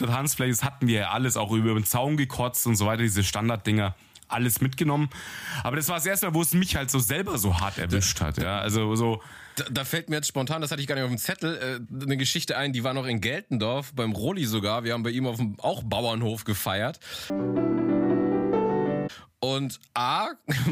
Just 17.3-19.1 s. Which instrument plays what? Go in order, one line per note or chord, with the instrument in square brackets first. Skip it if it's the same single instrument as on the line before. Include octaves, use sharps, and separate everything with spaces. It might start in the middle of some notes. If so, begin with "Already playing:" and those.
Already playing: [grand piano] G3 D4
B2
B2 E4
B3
E4
G3 D4
B2 F#4
E4
B2
G4
B3
G3 A4
D3 F#4
D3 D4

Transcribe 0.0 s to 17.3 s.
der Tanzfläche. Das hatten wir ja alles auch über den Zaun gekotzt und so weiter, diese Standarddinger alles mitgenommen. Aber das war das erste Mal, wo es mich halt so selber so hart erwischt hat. Ja, also so. Da, da fällt mir jetzt spontan, das hatte ich gar nicht auf dem Zettel, äh, eine Geschichte ein, die war noch in Geltendorf, beim Roli sogar. Wir haben bei ihm auf dem auch Bauernhof gefeiert.